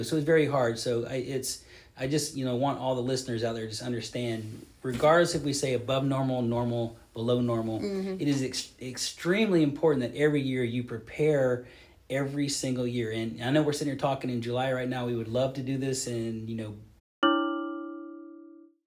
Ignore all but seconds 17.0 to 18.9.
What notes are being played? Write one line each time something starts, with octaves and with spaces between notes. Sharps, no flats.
D4 E4 C#5 D6 F6 F#7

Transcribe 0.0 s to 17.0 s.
So it's very hard. So I, it's I just you know want all the listeners out there to just understand, regardless if we say above normal, normal, below normal, Mm-hmm. it is ex- extremely important that every year you prepare every single year. And I know we're sitting here talking in July right now. We would love to do this, and you know